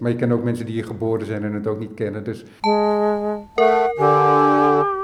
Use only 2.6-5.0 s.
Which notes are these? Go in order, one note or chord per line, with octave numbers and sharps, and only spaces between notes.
G#3 A5
A3 A#4 F#5
D3 G4 G#5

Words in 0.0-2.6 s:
Maar je kent ook mensen die hier geboren zijn en het ook niet kennen. Dus